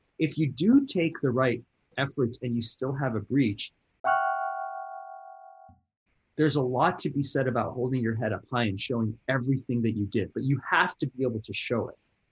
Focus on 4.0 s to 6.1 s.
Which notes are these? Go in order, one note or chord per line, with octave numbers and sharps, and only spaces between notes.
E5 F#5 G5 C#6 F6 F#6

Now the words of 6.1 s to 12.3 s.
there's a lot to be said about holding your head up high and showing everything that you did but you have to be able to show it.